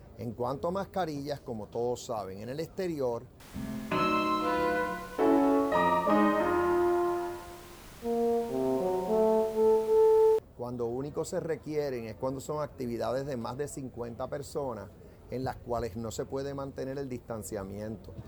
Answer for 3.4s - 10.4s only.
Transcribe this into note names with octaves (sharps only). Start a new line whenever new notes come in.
C3 A3
D2 F#3 D4 D#4 C6 E6
F4 B4
C#4 E4 F#4 A4
F2 D#5 A#5 D6
G#3 D4 D#4
F2 F4
A#3
C3
F#3
A3
A4
A4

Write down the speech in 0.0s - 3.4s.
En cuanto a mascarillas, como todos saben, en el exterior,